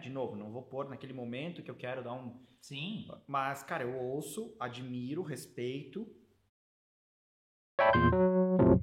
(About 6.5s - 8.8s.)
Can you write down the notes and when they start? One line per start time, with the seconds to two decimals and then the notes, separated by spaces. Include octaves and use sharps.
7.79 C#5 D5 E5 G5 A5 B5
7.93 E2 A#2 C6 G6
8.12 F#3
8.59 A#1 F2 A2 C3 F3 F#3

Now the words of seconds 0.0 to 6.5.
De novo, não vou pôr naquele momento que eu quero dar um. Sim. Mas, cara, eu ouço, admiro, respeito